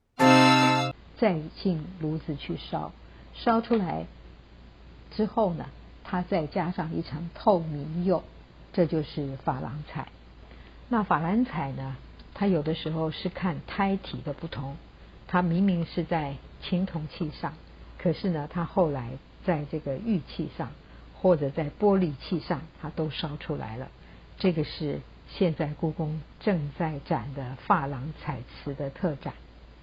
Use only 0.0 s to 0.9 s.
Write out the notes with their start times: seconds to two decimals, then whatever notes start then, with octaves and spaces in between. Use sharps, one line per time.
0.20 C3 C4 D#4 F5 A5 E6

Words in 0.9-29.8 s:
再进炉子去烧，烧出来之后呢，它再加上一层透明釉，这就是珐琅彩。那珐琅彩呢，它有的时候是看胎体的不同，它明明是在青铜器上，可是呢，它后来。在这个玉器上，或者在玻璃器上，它都烧出来了。这个是现在故宫正在展的珐琅彩瓷的特展，